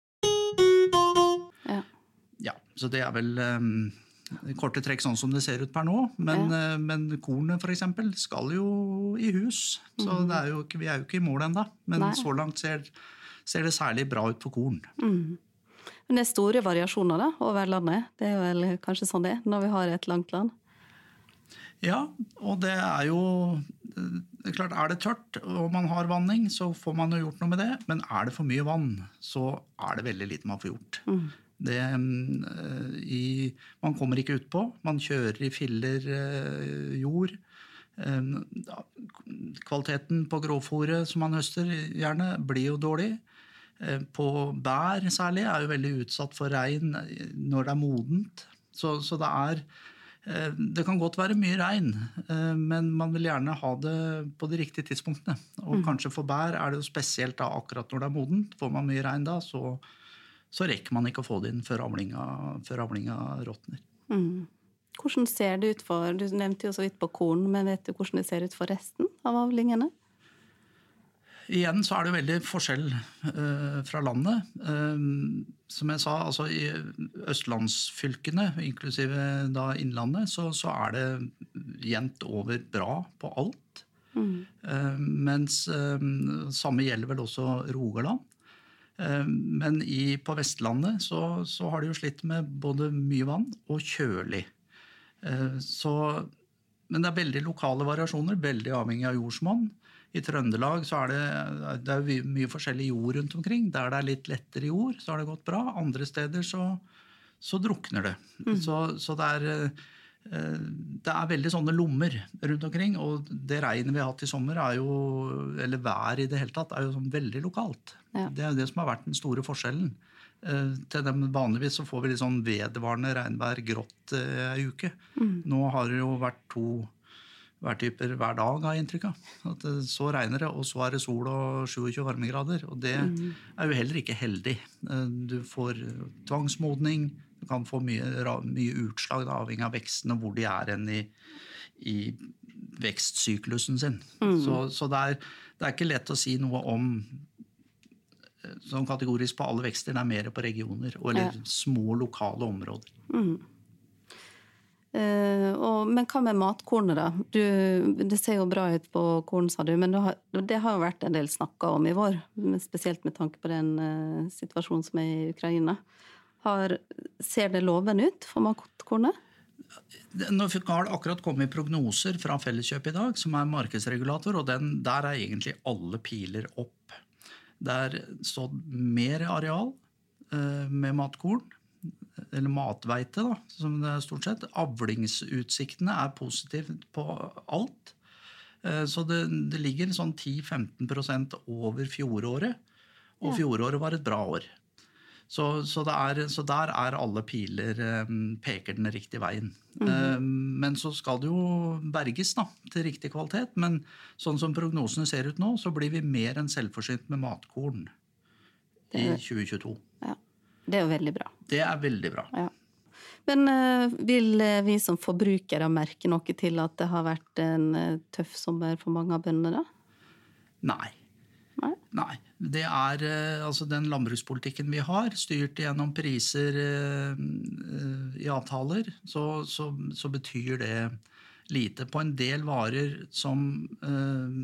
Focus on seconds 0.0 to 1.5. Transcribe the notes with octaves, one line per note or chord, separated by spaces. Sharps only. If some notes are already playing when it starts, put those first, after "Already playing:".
G#4
F#4
F4
F4